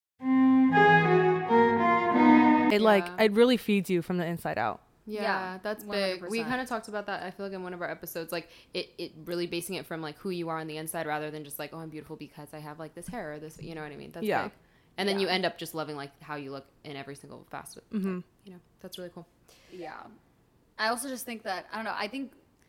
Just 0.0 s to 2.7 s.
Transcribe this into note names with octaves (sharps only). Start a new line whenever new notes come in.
C4
E3 G#4
F#4
A#3 A#4
F4
B3 D#4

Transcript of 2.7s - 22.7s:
it like it really feeds you from the inside out. Yeah, Yeah, that's big. We kind of talked about that. I feel like in one of our episodes, like it, it really basing it from like who you are on the inside rather than just like oh I'm beautiful because I have like this hair or this. You know what I mean? That's Yeah. big. And then Yeah. you end up just loving like how you look in every single facet. Mhm. You know, that's really cool. Yeah. I also just think that, I don't know, I think